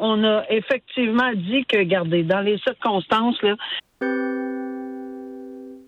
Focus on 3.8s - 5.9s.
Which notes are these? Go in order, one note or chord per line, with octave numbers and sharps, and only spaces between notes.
C4 G4 B4 G6 A6 C#7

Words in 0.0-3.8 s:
On a effectivement dit que, regardez, dans les circonstances, là,